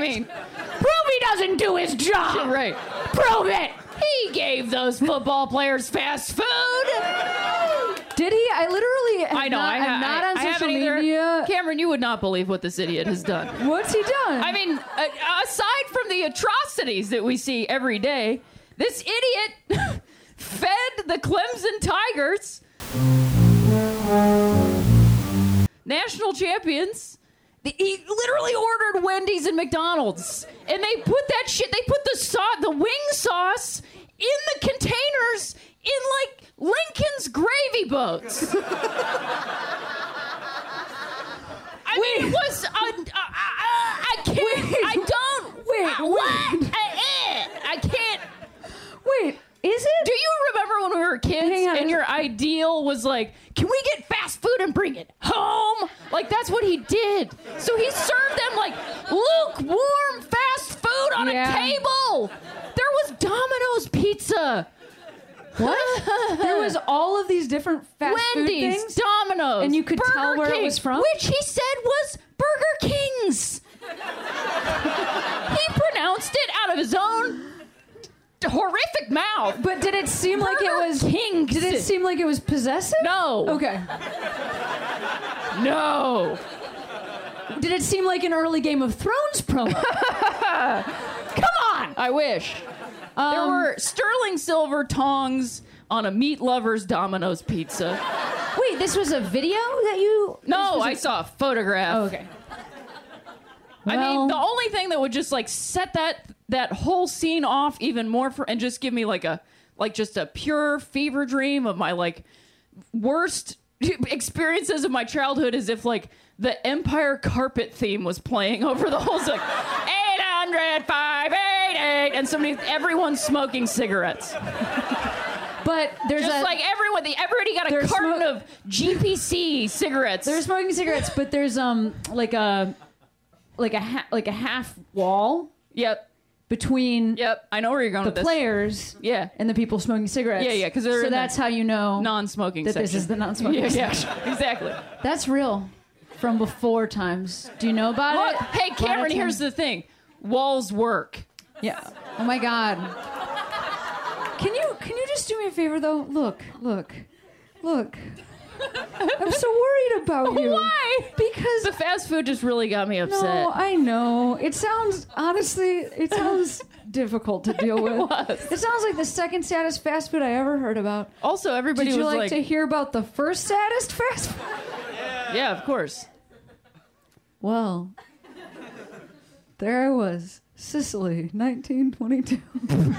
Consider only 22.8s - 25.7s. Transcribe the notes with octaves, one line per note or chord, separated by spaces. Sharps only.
C3
A#1
A3
G#3
F#2
A#1
G2